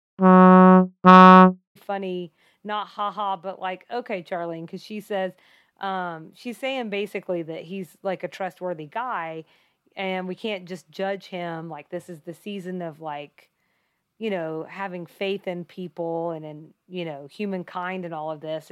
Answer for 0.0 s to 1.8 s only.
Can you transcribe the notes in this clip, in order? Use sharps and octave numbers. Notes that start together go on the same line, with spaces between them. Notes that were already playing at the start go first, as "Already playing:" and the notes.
F#3
F#3